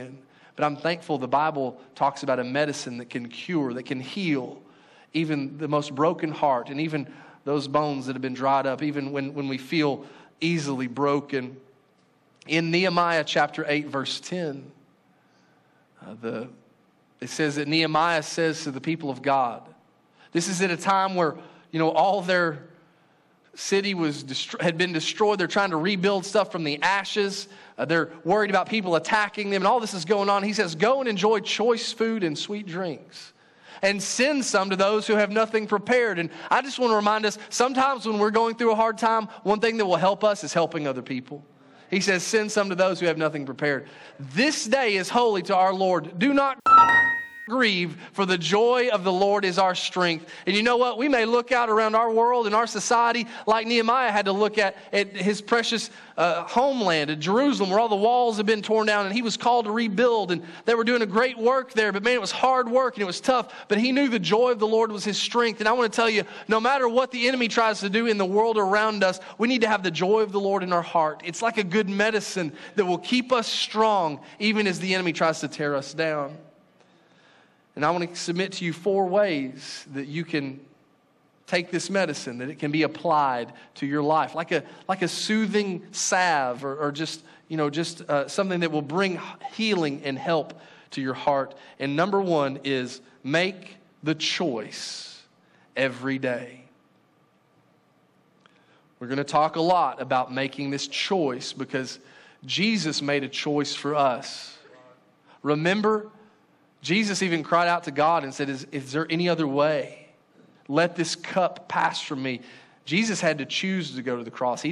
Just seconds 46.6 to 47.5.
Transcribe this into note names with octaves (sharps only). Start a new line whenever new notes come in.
E6
A#5
A#6